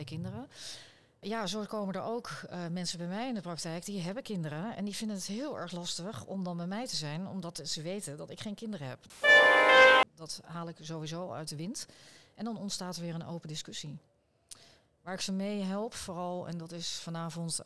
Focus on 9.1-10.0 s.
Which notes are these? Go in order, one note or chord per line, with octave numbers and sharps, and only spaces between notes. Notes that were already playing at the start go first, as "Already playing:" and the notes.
G2 D#3 G#3 C4 D5
C5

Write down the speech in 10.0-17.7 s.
Dat haal ik sowieso uit de wind. En dan ontstaat er weer een open discussie. Waar ik ze mee help, vooral, en dat is vanavond